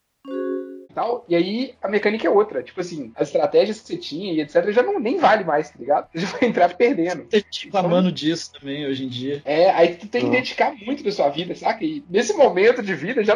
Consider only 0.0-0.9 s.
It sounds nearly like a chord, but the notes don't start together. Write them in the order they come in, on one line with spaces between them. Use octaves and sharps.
C#4 C5 F#4 G#4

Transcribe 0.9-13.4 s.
tal. E aí a mecânica é outra. Tipo assim, as estratégias que você tinha e etc. já não nem vale mais, tá ligado? Você vai entrar perdendo. Gente reclamando disso também hoje em dia. É, aí tu tem que Uhum. dedicar muito da sua vida, saca? E nesse momento de vida já